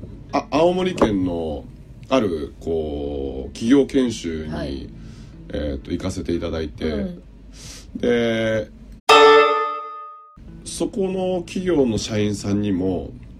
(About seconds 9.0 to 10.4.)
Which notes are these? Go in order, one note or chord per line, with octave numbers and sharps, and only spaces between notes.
D4 A4 D#6